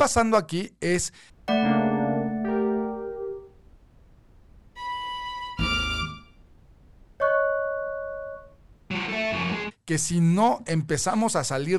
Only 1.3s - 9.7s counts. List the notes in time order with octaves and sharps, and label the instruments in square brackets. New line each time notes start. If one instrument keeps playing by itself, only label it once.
[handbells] A3 D5 F#5
[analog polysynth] C#3 A#3 D4
G4 A#4
[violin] B5
[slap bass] G#1 D#2 [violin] D6 F6
[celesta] C#5 D#5 C#6 F#6
[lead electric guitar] F#3 F4
A4 E5
F#2 F3
G#3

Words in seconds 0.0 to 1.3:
pasando aquí es